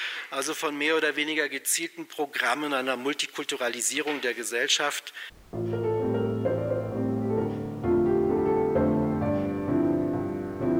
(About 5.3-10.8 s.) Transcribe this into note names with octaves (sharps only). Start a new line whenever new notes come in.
A1 F4
A#4
A4
A2 G3 C4
A#4
A1 C5
D5
C5
A2 G3 C4
G4
A4
G1 A#4
F2 D3 A3 F4
G4
G1 A4
G4
A4
F2 D3 A3 C5
G2 D5
D3 F3 C4 E4
G2
D3 F3 C4 E4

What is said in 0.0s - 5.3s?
also von mehr oder weniger gezielten Programmen einer Multikulturalisierung der Gesellschaft,